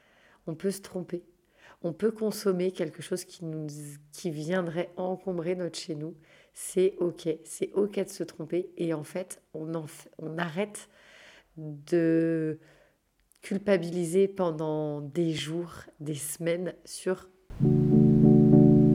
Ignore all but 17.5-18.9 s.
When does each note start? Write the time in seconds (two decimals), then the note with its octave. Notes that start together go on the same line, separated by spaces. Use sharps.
17.60 C#3 E3 A3 D4 F#4
17.91 C#3 E3 A3 D4 F#4
18.22 C#3 E3 A3 D4 F#4
18.52 C#3 E3 A3 D4 F#4